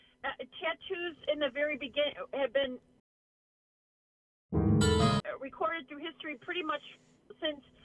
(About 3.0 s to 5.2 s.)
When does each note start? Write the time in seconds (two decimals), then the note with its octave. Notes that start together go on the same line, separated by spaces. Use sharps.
4.52 D#2 G#2 D#3 E3 G3 G#3
4.69 D2
4.81 E2 A4 B5 F6
5.00 A1 A#2 C#3 G#3